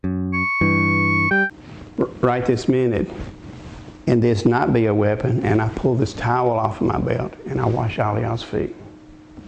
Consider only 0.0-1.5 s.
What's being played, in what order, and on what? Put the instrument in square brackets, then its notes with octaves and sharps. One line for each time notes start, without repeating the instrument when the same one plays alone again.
[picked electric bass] F#2
[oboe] C#6
[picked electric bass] G2 E3
[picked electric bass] G3 [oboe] G5